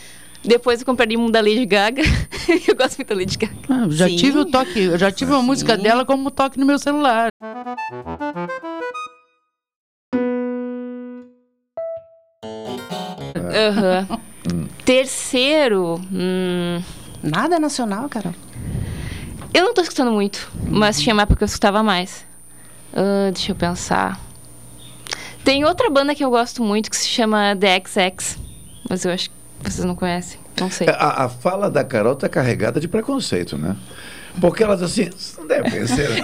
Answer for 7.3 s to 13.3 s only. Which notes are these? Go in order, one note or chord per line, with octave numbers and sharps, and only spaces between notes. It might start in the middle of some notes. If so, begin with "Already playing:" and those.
A3
B3
B3
A5
B2
E2
D4
F3
C5
E4
B4
D#6
B3
E5
A2
G#2 B2 G3
A#4 C5
F3 F#3 G#3 D#4 F#4
C#2 C#3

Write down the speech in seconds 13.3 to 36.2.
Aham. Terceiro. hum, Nada nacional, Carol. Eu não tô escutando muito, mas tinha uma época que eu escutava mais. Ah, deixa eu pensar. Tem outra banda que eu gosto muito que se chama The XX. Mas eu acho que vocês não conhecem. Não sei. A, a fala da Carol tá carregada de preconceito, né? Porque elas assim, "Vocês não devem conhecer.